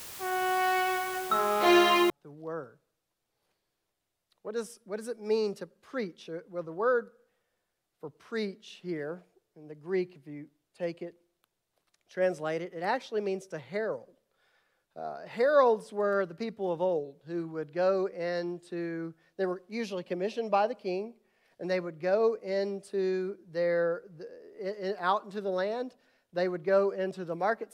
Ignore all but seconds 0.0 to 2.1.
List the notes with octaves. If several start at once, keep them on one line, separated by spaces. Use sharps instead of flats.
F#4
G#3 E6
F4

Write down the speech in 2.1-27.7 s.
the word? What, is, what does it mean to preach? Uh, well, the word for preach here in the Greek, if you take it, translate it, it actually means to herald. Uh, heralds were the people of old who would go into, they were usually commissioned by the king, and they would go into their, out into the land. They would go into the market